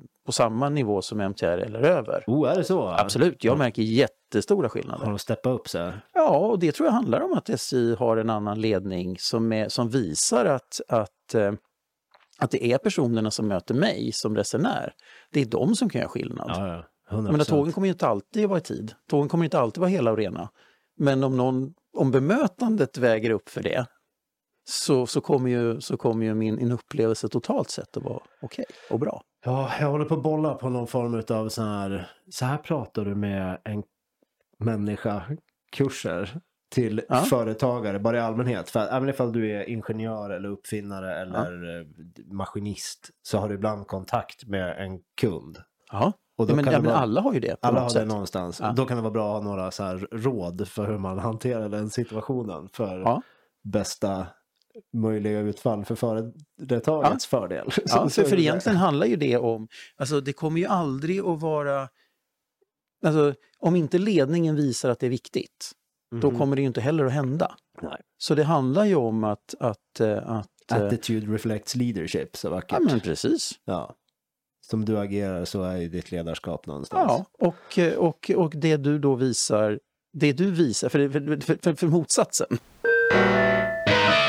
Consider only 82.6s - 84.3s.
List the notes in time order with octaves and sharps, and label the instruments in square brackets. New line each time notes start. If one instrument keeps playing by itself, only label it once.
[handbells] A#4 G6
[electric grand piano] A#1 G3 F#4 [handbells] B4 D#5
[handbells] E5 A6
[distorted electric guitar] G#2 D#4 [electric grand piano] B4 D#5
[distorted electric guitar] D5 E5 [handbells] D#6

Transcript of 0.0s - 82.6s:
på samma nivå som MTR eller över. Oh, är det så? Absolut, jag märker jättestora skillnader. Har de steppat upp så här? Ja, och det tror jag handlar om att SJ har en annan ledning som, är, som visar att, att, eh, att det är personerna som möter mig som resenär. Det är de som kan göra skillnad. Ja, ja. 100%. Jag menar, tågen kommer ju inte alltid vara i tid. Tågen kommer inte alltid vara hela och rena. Men om, någon, om bemötandet väger upp för det så, så kommer ju, så kommer ju min, min upplevelse totalt sett att vara okej och bra. Ja, jag håller på att bolla på någon form av så här. Så här pratar du med en människa, kurser till Ja. företagare, bara i allmänhet. För även ifall du är ingenjör eller uppfinnare eller eh, maskinist så har du ibland kontakt med en kund. Ja, Och då ja, men, kan ja, det men vara- alla har ju det Alla har det sätt. någonstans. Ja. Då kan det vara bra att ha några så här råd för hur man hanterar den situationen. För Ja. bästa möjliga utfall för företagets fördel. Ja, Så- så för, för det egentligen handlar ju det om, alltså det kommer ju aldrig att vara, alltså om inte ledningen visar att det är viktigt, då kommer det ju inte heller att hända. Nej. Så det handlar ju om att, att, eh, att eh, Attitude reflects leadership, så vackert. ja men precis. Ja. Som du agerar så är ju ditt ledarskap någonstans. Ja, och, eh, och, och det du då visar, det du visar, för, för, för, för, motsatsen,